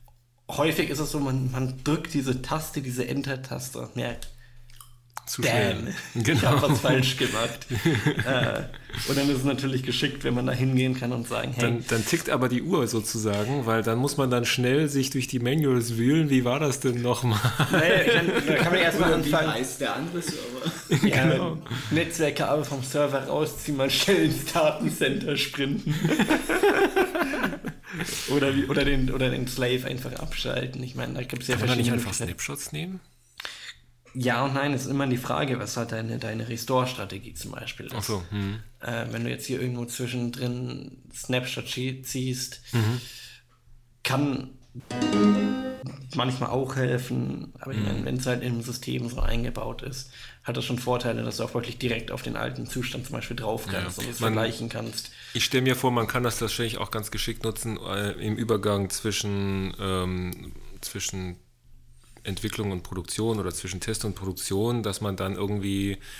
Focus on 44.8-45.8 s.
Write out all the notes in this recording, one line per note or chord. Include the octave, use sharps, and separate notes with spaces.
B2
D#4
G#3
D#4
C4